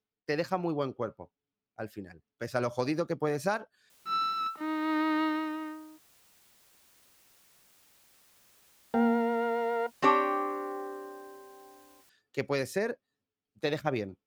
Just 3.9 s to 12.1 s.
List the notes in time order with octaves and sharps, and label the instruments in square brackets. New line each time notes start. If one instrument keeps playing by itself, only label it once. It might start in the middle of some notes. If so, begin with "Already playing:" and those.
[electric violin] E6
D#4
[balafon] A#3 [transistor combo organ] A#4 F5
[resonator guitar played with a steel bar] C4 D4 G4 C#5